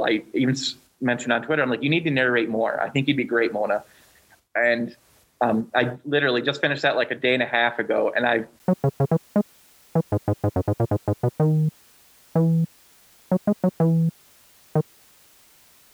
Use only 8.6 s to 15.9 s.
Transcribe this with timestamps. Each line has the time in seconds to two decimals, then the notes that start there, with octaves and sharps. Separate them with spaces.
8.68 F#3
8.84 C#3
9.00 C#3
9.11 E3
9.36 G#3
9.95 E3
10.12 G#2
10.28 G#2
10.44 G#2
10.56 F#2
10.68 G#2
10.80 A#2
10.91 G#2
11.08 G#2
11.23 B2
11.40 D#3
12.35 E3
13.31 F#3
13.47 G#3
13.64 F#3
13.80 E3
14.75 D#3